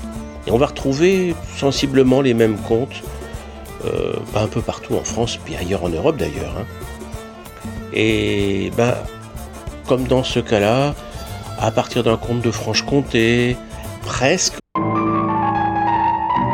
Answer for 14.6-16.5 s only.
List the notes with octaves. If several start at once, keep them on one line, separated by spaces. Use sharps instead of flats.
A2 E3 G3 C6
D6
C#6
A5
G#5
G#5
G#5
A#5
A5
B5
B2 G3 A#5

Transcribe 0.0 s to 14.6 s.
Et on va retrouver sensiblement les mêmes contes, euh, un peu partout en France, puis ailleurs en Europe d'ailleurs. Hein. Et ben, comme dans ce cas-là, à partir d'un conte de Franche-Comté, presque